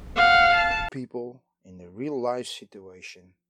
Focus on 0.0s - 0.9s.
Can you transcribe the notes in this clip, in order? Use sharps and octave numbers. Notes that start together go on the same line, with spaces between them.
F5 F#5
A5